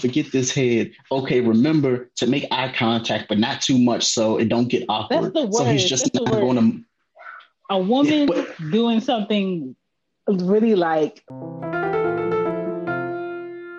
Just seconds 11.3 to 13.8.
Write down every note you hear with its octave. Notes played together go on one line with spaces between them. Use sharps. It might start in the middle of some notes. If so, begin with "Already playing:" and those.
Already playing: C3
E3
E3 E4
F4
E3 G4
A4
A#2 F4
A4
F3
A4
F3 E4
F3
C3 F4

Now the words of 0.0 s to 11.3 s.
forget this head. Okay, remember to make eye contact, but not too much so it don't get awkward. the so he's just That's not gonna a woman Yeah, but- doing something really like